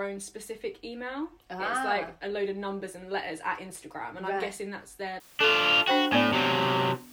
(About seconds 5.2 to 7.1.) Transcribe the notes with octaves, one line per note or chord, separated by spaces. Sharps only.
D4 F4 A4
D4 F#4 C5 G5
A2 B3 D5
C3 F#3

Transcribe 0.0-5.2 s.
own specific email Ah. it's like a load of numbers and letters at instagram and i'm guessing that's their